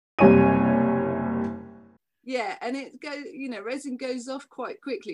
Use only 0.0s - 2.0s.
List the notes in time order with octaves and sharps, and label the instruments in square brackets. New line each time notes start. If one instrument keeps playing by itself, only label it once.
[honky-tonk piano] F#1 C3 G3 C#5 G#5 D#7